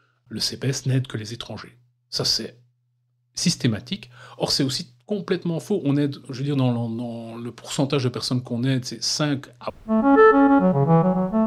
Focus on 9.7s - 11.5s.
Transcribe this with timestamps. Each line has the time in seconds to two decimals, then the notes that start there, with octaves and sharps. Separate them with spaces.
9.88 A3
10.02 C#4
10.16 A4
10.33 C#4
10.49 C#4
10.60 F#3
10.73 C#3
10.86 E3
11.03 F#3
11.14 F#3
11.32 A3